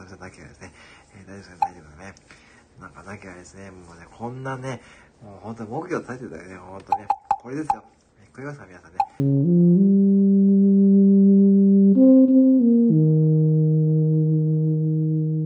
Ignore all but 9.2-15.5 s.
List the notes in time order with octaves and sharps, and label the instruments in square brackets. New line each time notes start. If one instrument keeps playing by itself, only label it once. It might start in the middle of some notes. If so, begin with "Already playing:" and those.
Already playing: [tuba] C#3
F3
G3
C4
C4
A#3
D#3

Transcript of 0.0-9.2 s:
それだけですね、えー、大丈夫ですね大丈夫ですね。なんかなきゃですね、もうね、こんなね、もう本当に木魚立てたよね、本当ね。これですよ。聞こえますか皆さんね。